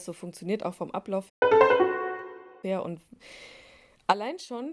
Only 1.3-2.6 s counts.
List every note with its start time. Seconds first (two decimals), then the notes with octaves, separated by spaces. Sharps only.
1.42 B4
1.51 A4
1.61 C5
1.70 B4
1.80 F#4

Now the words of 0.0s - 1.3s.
so funktioniert, auch vom Ablauf